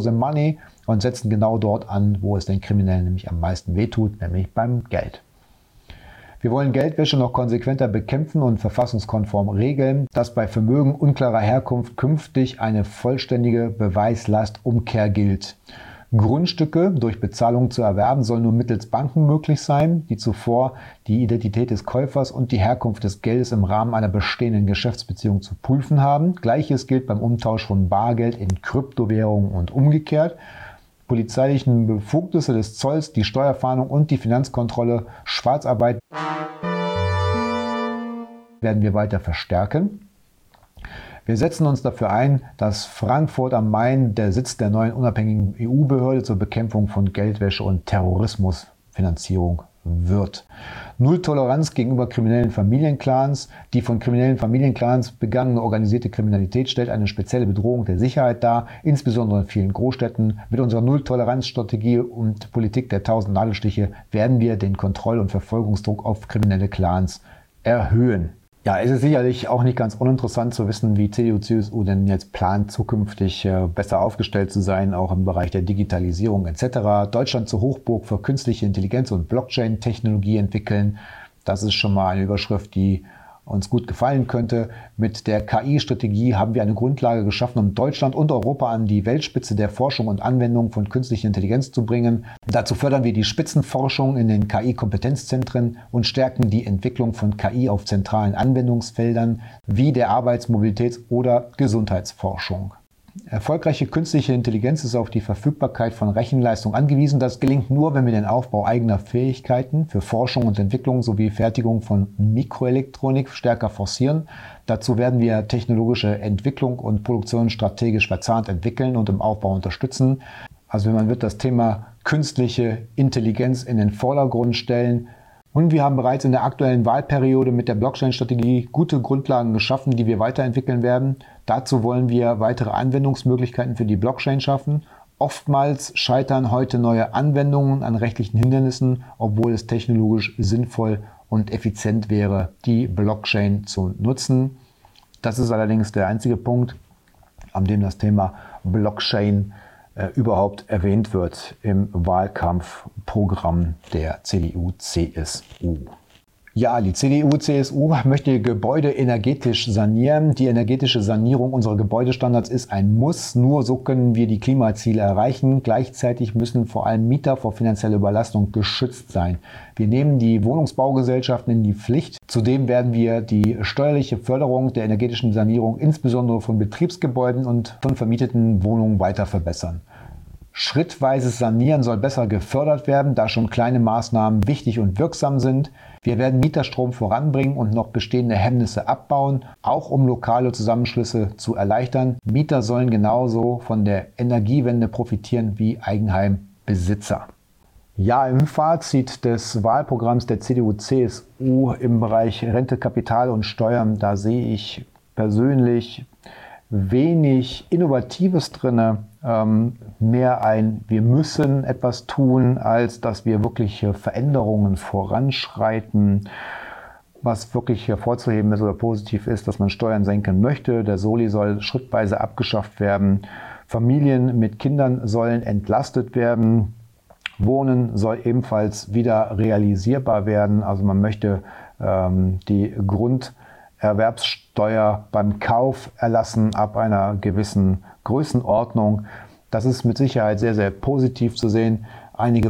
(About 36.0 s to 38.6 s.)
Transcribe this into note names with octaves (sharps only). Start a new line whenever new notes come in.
D#3 E3
F3 A4 B4 D5
F#2
A#3